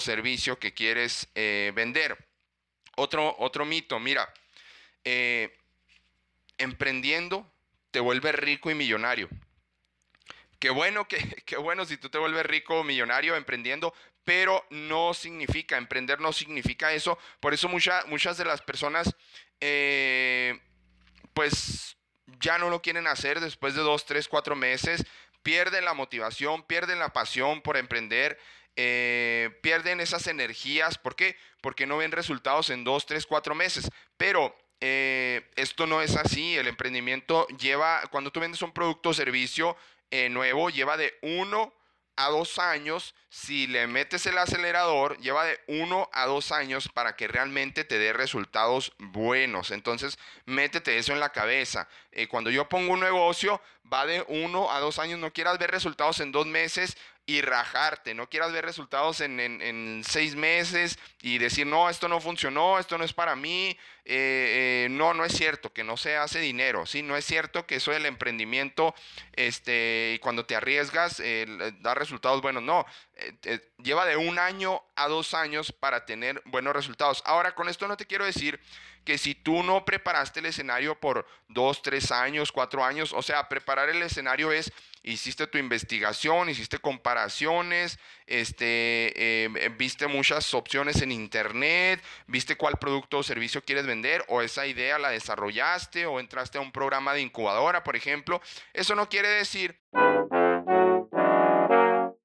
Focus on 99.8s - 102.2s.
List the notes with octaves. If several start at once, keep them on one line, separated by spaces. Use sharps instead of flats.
G#1 G2 B4
F2
F#2 A2 F#3 F#4
E3 F#3 G#3 C#4 D4 F#4
F#3 A#3 C#4